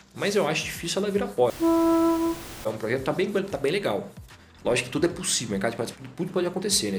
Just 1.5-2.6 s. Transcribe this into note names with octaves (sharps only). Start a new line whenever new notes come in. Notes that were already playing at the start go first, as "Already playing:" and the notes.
E4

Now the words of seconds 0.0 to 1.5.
mas eu acho difícil ela virar pó.